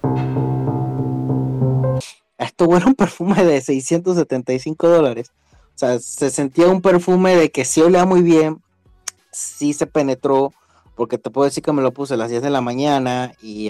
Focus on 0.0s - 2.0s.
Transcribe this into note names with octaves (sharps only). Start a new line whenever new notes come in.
C2
C2
C2
C2
C2
C3
C5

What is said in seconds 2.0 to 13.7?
esto era un perfume de 675 dólares. Sea, se sentía un perfume de que sí olía muy bien, sí se penetró, porque te puedo decir que me lo puse a las 10 de la mañana y